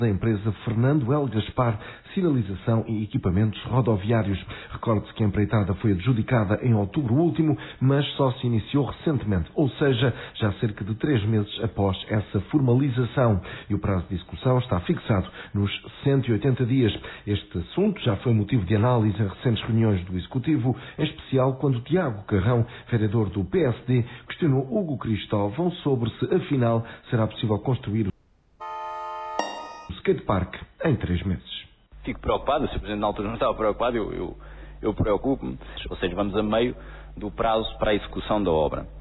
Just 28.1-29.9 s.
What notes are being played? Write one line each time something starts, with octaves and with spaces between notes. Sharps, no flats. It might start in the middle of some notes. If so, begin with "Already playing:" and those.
F4 A4 D#5
A#5
D#6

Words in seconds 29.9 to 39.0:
skatepark em três meses fico preocupado, o Presidente na altura não estava preocupado, eu, eu, eu preocupo-me. Ou seja, vamos a meio do prazo para a execução da obra.